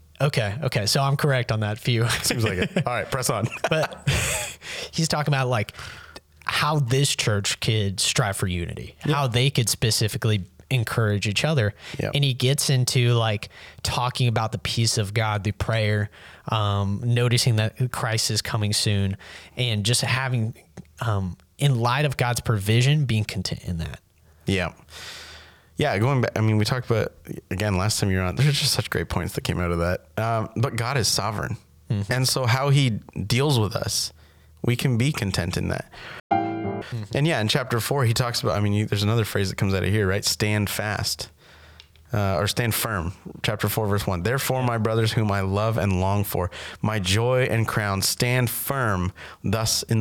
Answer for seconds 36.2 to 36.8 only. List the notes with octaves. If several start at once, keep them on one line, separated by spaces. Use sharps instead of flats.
A2 E3 G3 F5 G5
A2 E3 G3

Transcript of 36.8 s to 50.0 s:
And yeah, in chapter four, he talks about, I mean, you, there's another phrase that comes out of here, right? Stand fast. Uh, or stand firm. Chapter 4, verse 1. Therefore, my brothers, whom I love and long for, my joy and crown, stand firm thus in